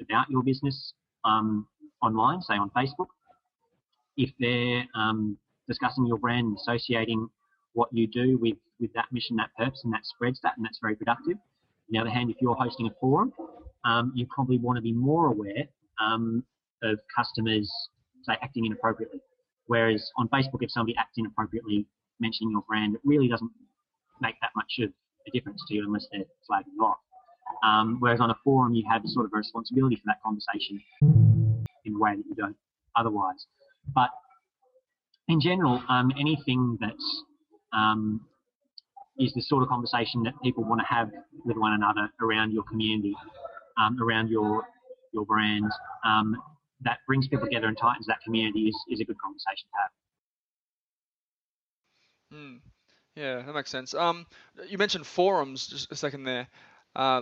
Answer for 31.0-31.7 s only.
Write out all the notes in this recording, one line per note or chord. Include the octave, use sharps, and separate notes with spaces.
D3
D#3
A2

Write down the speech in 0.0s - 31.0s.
about your business um, online, say on Facebook, if they're um, discussing your brand and associating what you do with, with that mission, that purpose, and that spreads that, and that's very productive. On the other hand, if you're hosting a forum, um, you probably want to be more aware um, of customers, say, acting inappropriately. Whereas on Facebook, if somebody acts inappropriately mentioning your brand, it really doesn't make that much of a difference to you unless they're flagging you off. Um, whereas on a forum, you have sort of a responsibility for that conversation